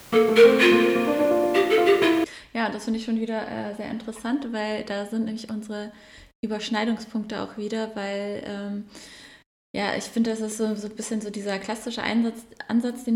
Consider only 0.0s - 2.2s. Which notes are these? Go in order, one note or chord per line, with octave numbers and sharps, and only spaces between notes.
A#3 A4
A3
A#4
C4
F4
A#3
A#3
D4
D4
F4
F4
F4 G4
A4
F4
G4
E4 F4